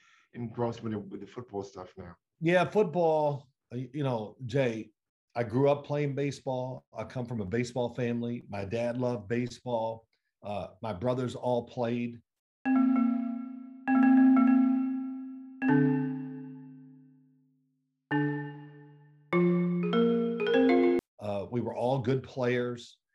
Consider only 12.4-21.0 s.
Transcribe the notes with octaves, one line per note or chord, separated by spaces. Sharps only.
C4
A#3
A#3
C4
A#3
C4
C4
A#3
C4
C4
D3 D4
D3 D4
F3 F4
G#4
A#3 A#4
G#4
A#4
C4 C5
F4 F5
F4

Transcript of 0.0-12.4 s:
engrossed with the, with the football stuff now? Yeah, football. Uh, you know, Jay, I grew up playing baseball. I come from a baseball family. My dad loved baseball. Uh, my brothers all played.